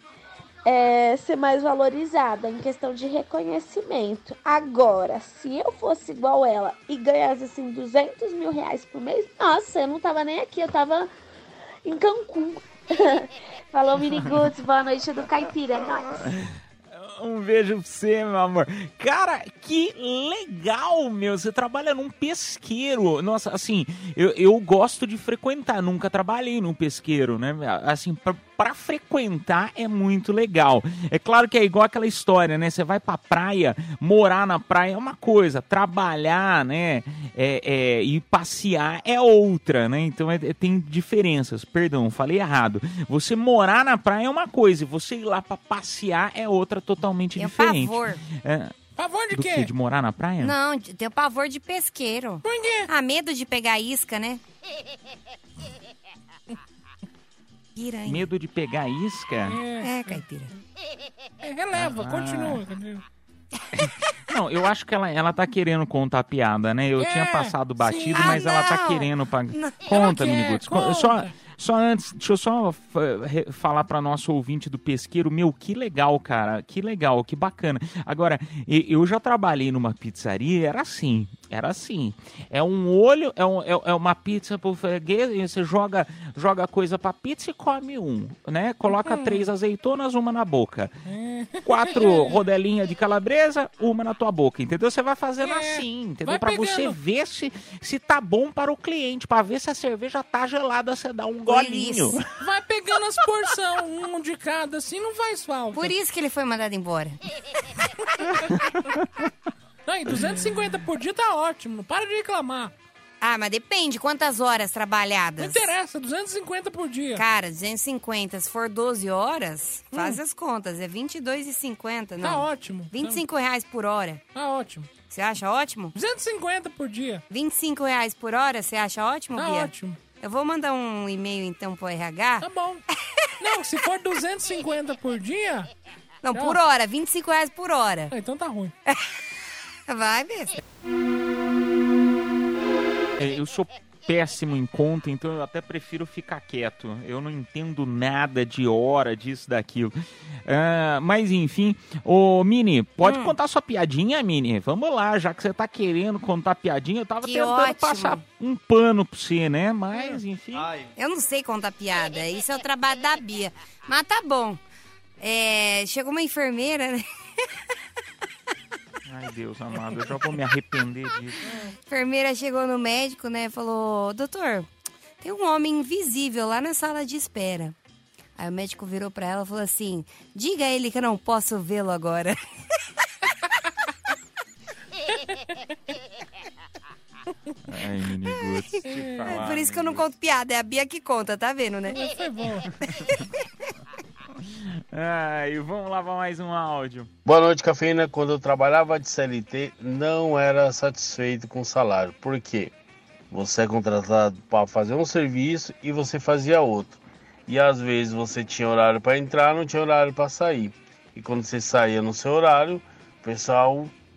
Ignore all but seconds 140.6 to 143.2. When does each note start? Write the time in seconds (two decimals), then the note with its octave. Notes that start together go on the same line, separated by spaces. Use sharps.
140.81 B3 F4
142.52 E4 F4 G#4 C5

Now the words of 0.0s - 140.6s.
é, ser mais valorizada em questão de reconhecimento. Agora, se eu fosse igual ela e ganhasse assim 200 mil reais por mês, nossa, eu não tava nem aqui, eu tava em Cancún. Falou, Miniguts, boa noite do Caipira, é nóis. Um beijo pra você, meu amor. Cara, que legal, meu. Você trabalha num pesqueiro. Nossa, assim, eu, eu gosto de frequentar. Nunca trabalhei num pesqueiro, né? Assim, pra, pra frequentar é muito legal. É claro que é igual aquela história, né? Você vai pra praia, morar na praia é uma coisa, trabalhar, né? É, é, e passear é outra, né? Então é- é- tem diferenças. Perdão, falei errado. Você morar na praia é uma coisa, e você ir lá pra passear é outra totalmente Tenho diferente. pavor. É, Pavor de do quê? que? De morar na praia? Não, de- tenho pavor de pesqueiro. Por quê? Ah, medo de pegar isca, né? Piranha. Medo de pegar isca? É, É, caipira. é, releva, Ah. continua. continua. Não, eu acho que ela, ela tá querendo contar piada, né? Eu É, tinha passado batido, sim. mas Ah, ela tá querendo. Pra... Não. Conta, Ela quer, Miniguts. conta. Só, só antes, deixa eu só falar pra nosso ouvinte do pesqueiro. Meu, que legal, cara. Que legal, que bacana. Agora, eu já trabalhei numa pizzaria, era assim. Era assim. É um olho, é, um- é- é uma pizza e você joga, joga coisa pra pizza e come um, né? Coloca Hum. três azeitonas, uma na boca. Quatro rodelinhas de calabresa, uma na tua boca, entendeu? Você vai fazendo É, assim, entendeu? vai Pra você pegando. ver se, se tá bom para o cliente, pra ver se a cerveja tá gelada, você dá um golinho. Vai pegando as porção, um de cada, assim não faz falta. Por isso que ele foi mandado embora. Não, e 250 por dia tá ótimo, não para de reclamar. Ah, mas depende quantas horas Não trabalhadas. interessa, 250 por dia. Cara, 250, se for 12 horas, faz as contas, é 22,50, não. Tá ótimo. 25 reais por hora. Tá ótimo. Você acha ótimo? 250 por dia. 25 reais por hora, você acha ótimo, Tá Bia? ótimo. Eu vou mandar um e-mail então pro RH. Tá bom. Não, se for 250 por dia, Não, por hora, 25 reais por hora. ah, então tá ruim. Vai, besta.